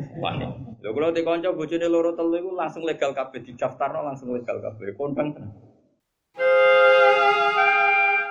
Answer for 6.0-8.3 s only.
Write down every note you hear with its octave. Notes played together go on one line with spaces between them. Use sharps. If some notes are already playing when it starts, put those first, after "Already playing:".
G#4 C5 F5
G5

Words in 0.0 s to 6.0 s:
wani. Lho kalau di konco bojone loro telu itu langsung legal kabeh didaftarno langsung legal kabeh. Kondang tenan.